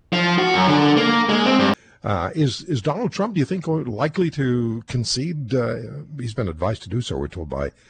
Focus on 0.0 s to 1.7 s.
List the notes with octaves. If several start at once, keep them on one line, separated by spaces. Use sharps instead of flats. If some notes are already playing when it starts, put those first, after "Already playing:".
F3
F#4
F#2
D3
A#3
G#3
C4
G2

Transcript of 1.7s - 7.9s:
Uh, is is Donald Trump, do you think, likely to concede? Uh, he's been advised to do so, we're told by